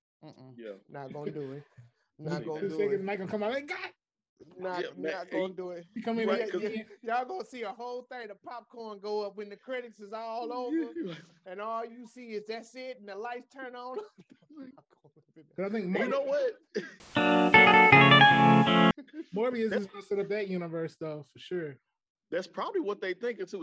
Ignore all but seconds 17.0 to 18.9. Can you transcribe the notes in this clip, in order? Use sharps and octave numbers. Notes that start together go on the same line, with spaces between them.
F#3 A#3 D4
F#3 A#3 D4 A4
G#4
A4
C#3 F3 A3 G#4
C#5
D5
G#5
C#3 F3 A3
F3 A3 C#4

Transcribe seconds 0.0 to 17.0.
Mm-mm. Yeah, not gonna do it. Not gonna do it. Not gonna come out. Like God. Not, yeah, not gonna do it. He come in right, y- y'all gonna see a whole thing of popcorn go up when the credits is all over, and all you see is that's it, and the lights turn on. I think you know what,